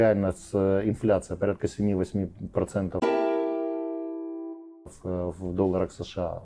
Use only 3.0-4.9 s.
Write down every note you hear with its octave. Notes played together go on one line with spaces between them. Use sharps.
E4 G4 A#4 E5 A5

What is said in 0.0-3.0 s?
реально с э, инфляция порядка 7-8%,